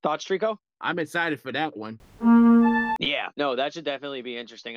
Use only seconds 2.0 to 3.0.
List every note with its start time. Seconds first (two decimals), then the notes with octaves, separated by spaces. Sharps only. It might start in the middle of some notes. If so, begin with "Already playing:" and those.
2.23 A#3
2.63 A5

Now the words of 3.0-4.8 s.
Yeah, no, that should definitely be interesting.